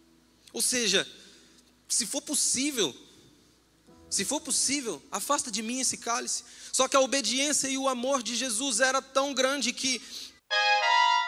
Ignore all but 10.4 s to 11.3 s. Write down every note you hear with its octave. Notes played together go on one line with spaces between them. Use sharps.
C5 D#5 G#5
F5 A#5 B5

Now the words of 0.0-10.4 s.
Ou seja, se for possível, se for possível, afasta de mim esse cálice. Só que a obediência e o amor de Jesus era tão grande que